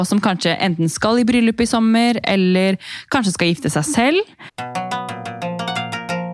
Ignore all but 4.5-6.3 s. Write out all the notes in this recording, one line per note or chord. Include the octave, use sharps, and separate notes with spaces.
B2
F#3
B3
A#2
A#2
F3
A#3
F#5
A#2 F5
A#2 A#4
F3 A#4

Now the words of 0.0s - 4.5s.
som kanskje enten skal i bryllup i sommer, eller kanskje skal gifte seg selv,